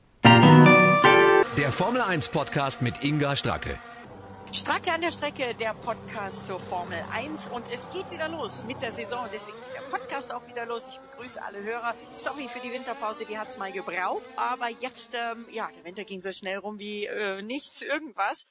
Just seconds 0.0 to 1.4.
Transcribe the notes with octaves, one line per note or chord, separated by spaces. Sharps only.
A#2 F4 G4 A#5
D#3 F#3 B3
D5
F4 G4 A4 D5